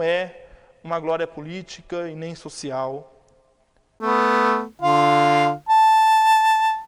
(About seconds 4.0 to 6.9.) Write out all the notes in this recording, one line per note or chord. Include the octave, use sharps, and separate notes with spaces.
A3 B3
D3 F4 F5
A5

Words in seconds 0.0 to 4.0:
é uma glória política e nem social.